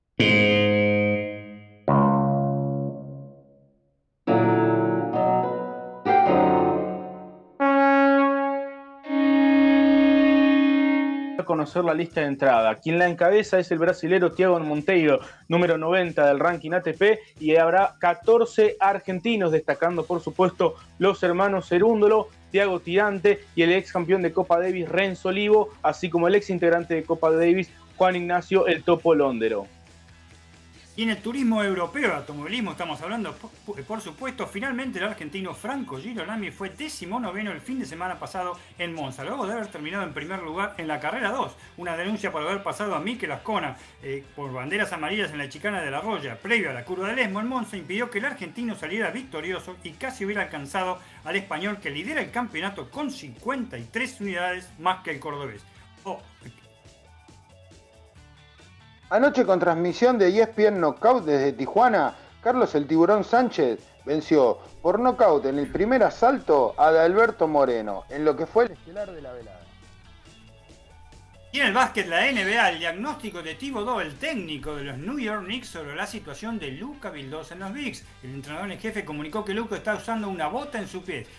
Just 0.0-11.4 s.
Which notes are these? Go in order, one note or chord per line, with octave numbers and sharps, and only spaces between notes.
G#2
C#2
A#2 D3 F#3 E4
B2 F#3
B4
F#4 G4 A4 F5 G5
F#2 D3 F#3 C4 D#4 F4
C#4
C#4 D#4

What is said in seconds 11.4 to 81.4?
a conocer la lista de entrada. Quien la encabeza es el brasilero Thiago Monteiro, número 90 del ranking ATP, y habrá 14 argentinos, destacando por supuesto los hermanos Cerúndolo, Thiago Tirante y el ex campeón de Copa Davis Renzo Olivo, así como el ex integrante de Copa Davis Juan Ignacio El Topo Londero. Y en el turismo europeo, automovilismo, estamos hablando, por, supuesto, finalmente el argentino Franco Girolami fue décimo noveno el fin de semana pasado en Monza, luego de haber terminado en primer lugar en la carrera 2. Una denuncia por haber pasado a Mikel Ascona eh, por banderas amarillas en la chicana de la Roya, previo a la curva del Esmo en Monza, impidió que el argentino saliera victorioso y casi hubiera alcanzado al español que lidera el campeonato con 53 unidades más que el cordobés. Oh, Anoche con transmisión de ESPN Knockout desde Tijuana, Carlos el Tiburón Sánchez venció por knockout en el primer asalto a Alberto Moreno, en lo que fue el estelar de la velada. Y en el básquet, la NBA, el diagnóstico de Thibodeau, el técnico de los New York Knicks, sobre la situación de Luca Vildosa en los Knicks. El entrenador en jefe comunicó que Luca está usando una bota en su pie.